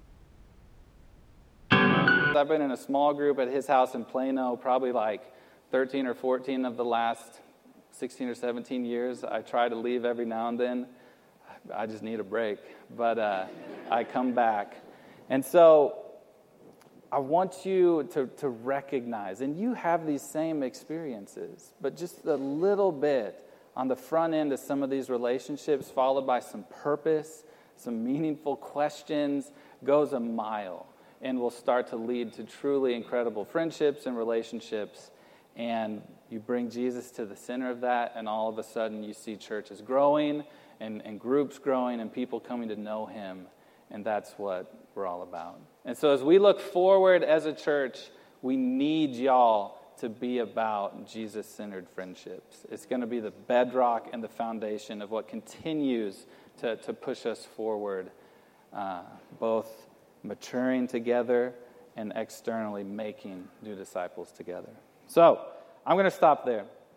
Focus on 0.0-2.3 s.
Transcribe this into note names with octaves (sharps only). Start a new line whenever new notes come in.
D3 G3 B3 G4 C#5
C#3 E3 F#3
F#6
D3